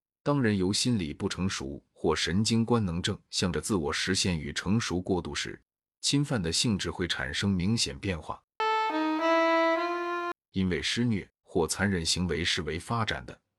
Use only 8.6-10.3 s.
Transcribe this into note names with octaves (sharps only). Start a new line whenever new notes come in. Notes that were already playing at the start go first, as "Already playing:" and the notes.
Already playing: A4
D#4
E4
F4